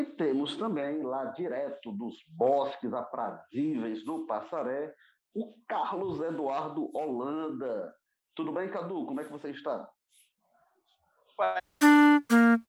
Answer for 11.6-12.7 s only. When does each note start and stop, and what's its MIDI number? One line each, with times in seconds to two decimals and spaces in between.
11.81 12.16 62
12.30 12.54 58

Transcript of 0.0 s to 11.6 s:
temos também, lá direto dos bosques aprazíveis do Passaré, o Carlos Eduardo Holanda. Tudo bem, Cadu? Como é que você está? Opa,